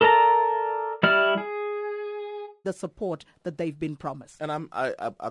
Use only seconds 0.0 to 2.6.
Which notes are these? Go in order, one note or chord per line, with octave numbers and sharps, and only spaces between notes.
A4 A#4 D5 A5 A#5
G3 E4 D5 F6
G#4